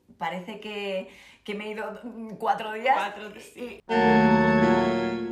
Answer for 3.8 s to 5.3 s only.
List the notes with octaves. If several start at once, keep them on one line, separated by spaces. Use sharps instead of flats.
D#2 F#3 A3 A#3 F#5 A5 G#6
A#2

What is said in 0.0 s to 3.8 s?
parece que, que, me he ido cuatro días cuatro, sí.